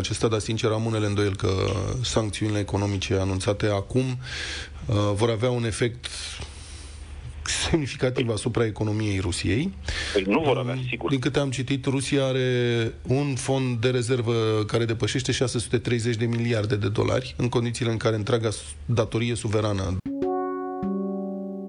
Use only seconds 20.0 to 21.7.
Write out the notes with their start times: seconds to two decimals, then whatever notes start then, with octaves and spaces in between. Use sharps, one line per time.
20.06 C#4
20.22 F#4
20.83 G3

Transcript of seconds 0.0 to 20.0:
acesta, dar sincer am unele îndoieli că sancțiunile economice anunțate acum uh, vor avea un efect semnificativ asupra economiei Rusiei. Păi nu vor avea, sigur. Din câte am citit, Rusia are un fond de rezervă care depășește 630 de miliarde de dolari, în condițiile în care întreaga s- datorie suverană,